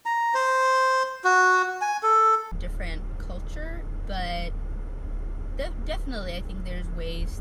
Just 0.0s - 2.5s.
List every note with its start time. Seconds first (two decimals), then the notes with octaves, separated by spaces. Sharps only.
0.06 A#5
0.34 C5
1.24 F#4
1.82 G#5
2.03 A4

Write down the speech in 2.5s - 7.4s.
different culture but de- definitely i think there's ways